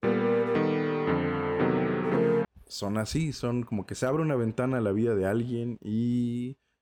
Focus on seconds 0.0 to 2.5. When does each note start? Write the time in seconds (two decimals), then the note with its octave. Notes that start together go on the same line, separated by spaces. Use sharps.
0.02 A#2 G3 B3 A#4
0.12 A4
0.21 A#4
0.46 A#4
0.55 D#3 G3 B3 A4
1.07 F2 D3 F3
1.59 C3 D#3 F#3 B3
2.03 A4
2.11 C#3 F3 A3 A#4 C5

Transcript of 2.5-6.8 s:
son así, son como que se abre una ventana a la vida de alguien y